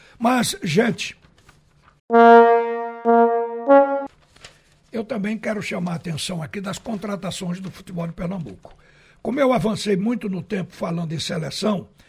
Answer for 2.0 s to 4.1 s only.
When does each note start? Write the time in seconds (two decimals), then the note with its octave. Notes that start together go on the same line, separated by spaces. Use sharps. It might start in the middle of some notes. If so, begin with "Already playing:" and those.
2.12 A#3
3.06 A#3
3.68 C#4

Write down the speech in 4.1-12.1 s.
eu também quero chamar a atenção aqui das contratações do futebol de Pernambuco. Como eu avancei muito no tempo falando em seleção,